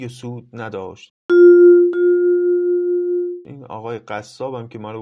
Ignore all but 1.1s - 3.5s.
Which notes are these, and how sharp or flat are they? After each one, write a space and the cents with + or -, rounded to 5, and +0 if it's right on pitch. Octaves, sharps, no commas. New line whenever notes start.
F4 +10
F4 +25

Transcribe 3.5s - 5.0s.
این آقای قصابم که مرا